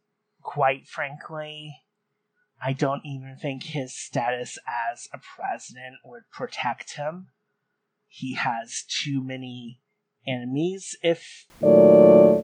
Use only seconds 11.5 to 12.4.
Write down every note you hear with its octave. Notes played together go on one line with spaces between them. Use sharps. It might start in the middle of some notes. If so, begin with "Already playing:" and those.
A#2 D#3 F#3 A3 C#5 D5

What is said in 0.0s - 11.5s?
quite frankly, I don't even think his status as a president would protect him. He has too many enemies if